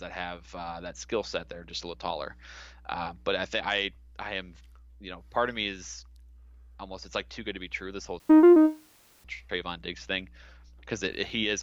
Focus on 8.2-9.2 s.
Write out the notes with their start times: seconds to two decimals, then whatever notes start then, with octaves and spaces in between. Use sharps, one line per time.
8.29 D#4
8.43 F4
8.56 D#4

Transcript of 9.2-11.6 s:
Trevon Diggs thing, because he is